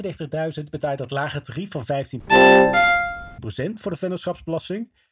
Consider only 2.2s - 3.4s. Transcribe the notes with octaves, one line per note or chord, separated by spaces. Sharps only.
C2 C3 G3 C4 F4 A5
F5